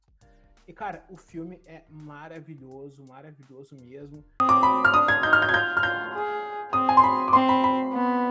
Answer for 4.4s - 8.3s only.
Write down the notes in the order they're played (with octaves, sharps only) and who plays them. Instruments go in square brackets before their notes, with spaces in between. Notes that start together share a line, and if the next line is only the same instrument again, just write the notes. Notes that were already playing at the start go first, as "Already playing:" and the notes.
Already playing: [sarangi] C4 [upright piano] D#6
[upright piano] D6
B5
F6
[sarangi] D4 [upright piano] D#6
[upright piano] G#6
[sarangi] D#4 [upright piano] G6
[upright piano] F6
G6
G#6
[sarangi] F4 [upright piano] G6
[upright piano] F6
[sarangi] F4 [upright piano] G6
[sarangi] G#4
[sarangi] C4 [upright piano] D#6
[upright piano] G#5
C6
B5
D6
[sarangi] C4 [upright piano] C6
[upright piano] B5
B5
[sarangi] B3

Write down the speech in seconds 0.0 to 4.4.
E, cara, o filme é maravilhoso, maravilhoso mesmo.